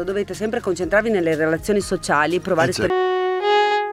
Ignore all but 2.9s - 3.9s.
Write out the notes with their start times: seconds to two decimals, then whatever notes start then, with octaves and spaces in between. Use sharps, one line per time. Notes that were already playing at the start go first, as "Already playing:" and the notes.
Already playing: F#4
3.42 G#4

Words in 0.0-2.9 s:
Dovete sempre concentrarvi nelle relazioni sociali, provare Eh, a certo.